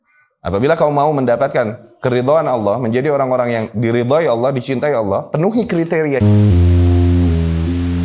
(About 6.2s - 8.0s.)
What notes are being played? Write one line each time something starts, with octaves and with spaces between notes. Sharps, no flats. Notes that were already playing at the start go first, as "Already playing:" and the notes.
Already playing: G#2
F2
E2
F2